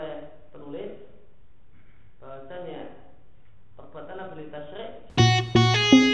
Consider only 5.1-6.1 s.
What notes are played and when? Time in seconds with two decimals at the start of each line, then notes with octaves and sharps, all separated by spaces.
5.18 A#2 F#4
5.55 A#2 F#4
5.74 G#4
5.93 C4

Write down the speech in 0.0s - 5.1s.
oleh penulis bahwasanya perbuatan Nabi litasyrek